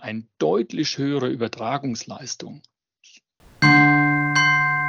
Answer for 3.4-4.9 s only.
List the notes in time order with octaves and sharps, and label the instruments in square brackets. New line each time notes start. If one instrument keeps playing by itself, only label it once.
[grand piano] D3 [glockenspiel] C6 G6 C7
[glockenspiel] C6 G6 C7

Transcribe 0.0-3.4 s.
ein deutlich höhere Übertragungsleistung.